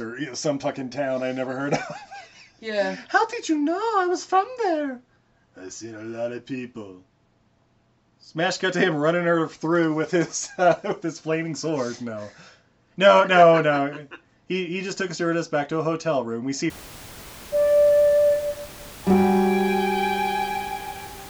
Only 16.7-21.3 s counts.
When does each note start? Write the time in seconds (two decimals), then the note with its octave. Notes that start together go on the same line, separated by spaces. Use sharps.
17.53 D5
19.07 G3 F#4 G5 G#5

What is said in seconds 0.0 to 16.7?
or some fucking town I never heard of. Yeah. How did you know I was from there? I've seen a lot of people. Smash cut to him running her through with his uh, with his flaming sword. No, no, no, no. He he just took a stewardess back to a hotel room. We see